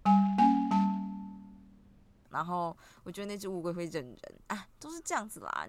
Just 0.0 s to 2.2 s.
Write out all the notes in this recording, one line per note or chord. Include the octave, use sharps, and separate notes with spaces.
G3 G#5
A#3 C#4 G#5
G3 A5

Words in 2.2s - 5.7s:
然后我觉得那只乌龟会认人啊，都是这样子啦。